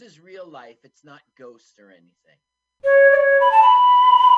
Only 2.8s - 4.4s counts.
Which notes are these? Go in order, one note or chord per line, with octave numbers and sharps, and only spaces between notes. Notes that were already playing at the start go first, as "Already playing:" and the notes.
C#5
D5
C#5
B5
A5
B5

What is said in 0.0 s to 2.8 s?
is real life. It's not ghost or anything.